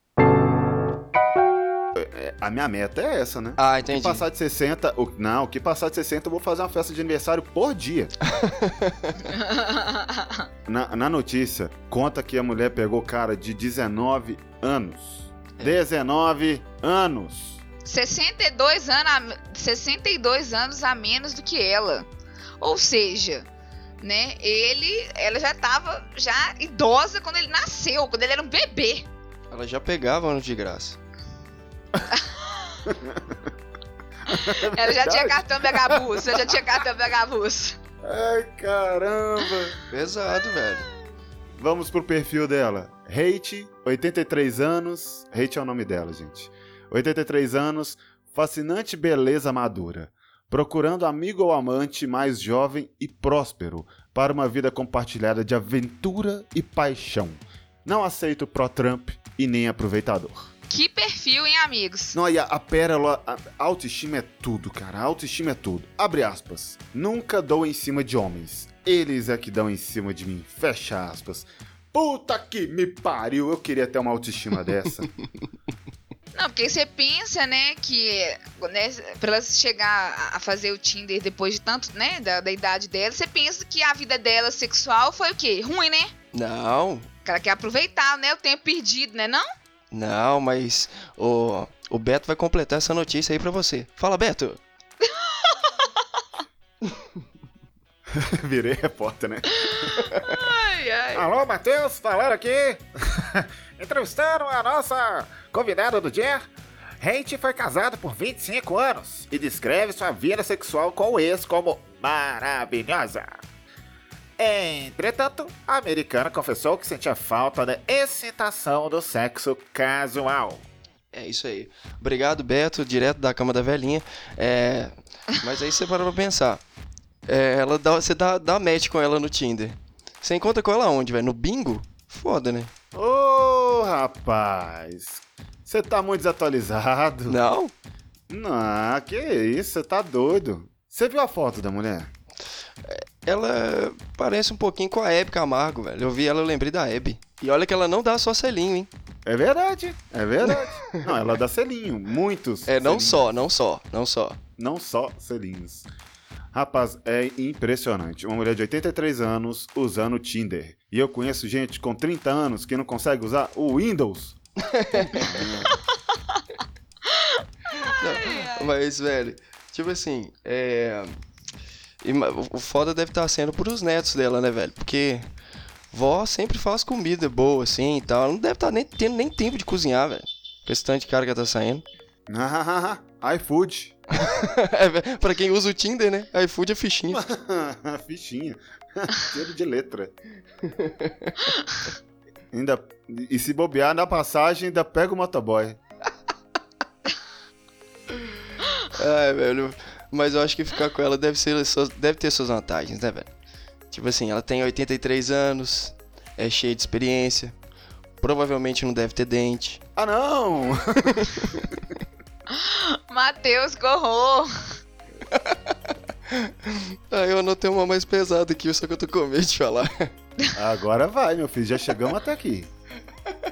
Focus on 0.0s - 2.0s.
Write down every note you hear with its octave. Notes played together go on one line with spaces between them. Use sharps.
G1 B2 C#4 A4 A5 C7
D#5 F#5 B5 C#7 D7
F#4 F5 G5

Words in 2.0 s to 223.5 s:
é, A minha meta é essa, né? Ah, O que entendi. passar de 60. O, não, o que passar de 60 eu vou fazer uma festa de aniversário por dia. Na, na notícia, conta que a mulher pegou cara de 19 anos. 19 anos. 62 anos, a, 62 anos a menos do que ela. Ou seja, né, ele, ela já tava já idosa quando ele nasceu, quando ele era um bebê. Ela já pegava anos de graça. Ela já tinha cartão Megabus, ela já tinha cartão Megabus. Ai, caramba. Pesado, velho. Vamos pro perfil dela. Hate, 83 anos. Hate é o nome dela, gente. 83 anos, fascinante beleza madura. Procurando amigo ou amante mais jovem e próspero para uma vida compartilhada de aventura e paixão. Não aceito pró-Trump e nem aproveitador. Que perfil, hein, amigos? Não, e a, a pérola, a autoestima é tudo, cara. A autoestima é tudo. Abre aspas. Nunca dou em cima de homens. Eles é que dão em cima de mim. Fecha aspas. Puta que me pariu. Eu queria ter uma autoestima dessa. Não, porque você pensa, né, que né, pra ela chegar a- fazer o Tinder depois de tanto, né, da, da idade dela, você pensa que a vida dela sexual foi o quê? Ruim, né? Não, Que ela quer aproveitar, né, o tempo perdido, né, não? não, mas o, o Beto vai completar essa notícia aí pra você. Fala, Beto. Virei repórter, né? Ai, ai. Alô, Matheus, falando aqui. Entrevistando a nossa convidada do dia. Hate foi casado por 25 anos e descreve sua vida sexual com o ex como maravilhosa. Entretanto, a americana confessou que sentia falta da excitação do sexo casual. É isso aí. Obrigado, Beto, direto da cama da velhinha. É, mas aí você para pra pensar. É, ela dá, você dá, dá match com ela no Tinder. Você encontra com ela onde, velho? No bingo? Foda, né? Rapaz, você tá muito desatualizado. Não? Não, que isso, você tá doido. Você viu a foto da mulher? Ela parece um pouquinho com a Hebe Camargo, velho. Eu vi ela, eu lembrei da Hebe. E olha que ela não dá só selinho, hein? É verdade, é verdade. não, ela dá selinho, muitos. É, não selinhos. só, não só, não só. Não só selinhos. Rapaz, é impressionante. Uma mulher de 83 anos usando o Tinder. E eu conheço gente com 30 anos que não consegue usar o Windows. Não, mas, velho, tipo assim, é. O foda deve estar sendo pros netos dela, né, velho? Porque vó sempre faz comida boa, assim e tal. Ela não deve estar nem tendo nem tempo de cozinhar, velho. Com esse tanto de cara que ela tá saindo. iFood. É, pra quem usa o Tinder, né? iFood é fichinha. Fichinha. Cheiro de letra. ainda, e se bobear na passagem, ainda pega o motoboy. Ai, velho. Mas eu acho que ficar com ela deve, ser, deve ter suas vantagens, né, velho? Tipo assim, ela tem 83 anos, é cheia de experiência, provavelmente não deve ter dente. Ah, não! Matheus, que horror! Ah, eu anotei uma mais pesada aqui, só que eu tô com medo de falar. Agora vai, meu filho. Já chegamos até aqui.